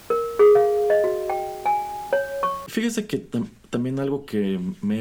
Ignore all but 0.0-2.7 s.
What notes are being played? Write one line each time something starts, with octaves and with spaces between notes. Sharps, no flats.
A#4
G#4
F5
D#5
F#4
G5
G#5
C#5
C#6